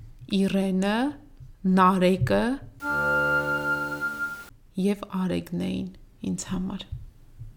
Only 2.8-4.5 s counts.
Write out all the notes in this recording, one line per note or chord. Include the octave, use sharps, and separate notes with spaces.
D2 D4 F6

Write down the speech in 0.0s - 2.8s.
Իրենը, Նարեկը